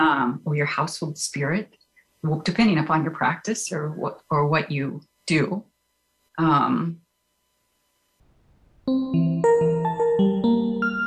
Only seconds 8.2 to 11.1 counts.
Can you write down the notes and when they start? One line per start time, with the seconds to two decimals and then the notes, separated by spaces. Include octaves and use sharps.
8.88 C4
9.14 E3
9.44 A#4
9.61 E3
9.85 A5
10.00 A#4
10.19 G3
10.44 A#3
10.82 F6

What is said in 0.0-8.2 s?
um, or your household spirit, depending upon your practice or what or what you do. Um,